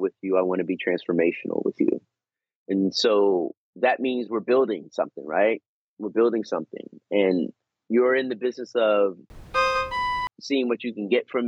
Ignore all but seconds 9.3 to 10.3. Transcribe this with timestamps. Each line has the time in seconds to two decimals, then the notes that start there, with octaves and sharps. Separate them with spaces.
9.54 C5 D#6
9.91 B5